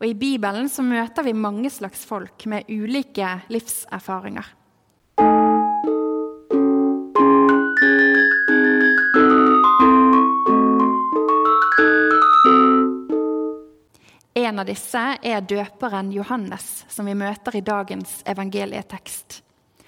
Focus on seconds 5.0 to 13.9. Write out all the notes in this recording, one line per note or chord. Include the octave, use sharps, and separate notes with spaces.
A3 D#4 A4 G#5
D#4 A4
C#4 F#4 A4
C#4 E4 G#4 C6
F#6
A6
C#4 G#4 G#6
A6
G#6
F#6
C4 D#4 G#4 G#6
A6
G#6
F#6
C4 D#4 F#4 A4 E6
D#6
D#6
C6
C4 E4 A4 C6
C#6
A3 C4 F#4 A4 C#6
C6
D#4 A4
C#6
E6
F#6
G#6
D#4 A4 F#6
E6
D#6
E6
C4 F#4 A4
D#4 A4